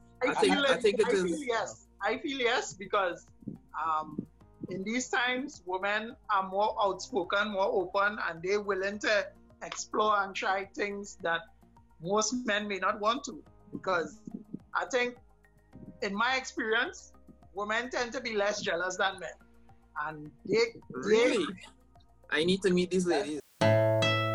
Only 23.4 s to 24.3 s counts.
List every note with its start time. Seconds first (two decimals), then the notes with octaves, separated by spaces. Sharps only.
23.61 A2
24.02 E5